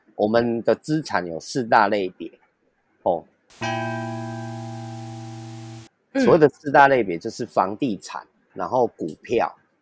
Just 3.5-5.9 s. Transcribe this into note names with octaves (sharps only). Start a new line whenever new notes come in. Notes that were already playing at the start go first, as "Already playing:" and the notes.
A#2 E4 G5 G#5 G6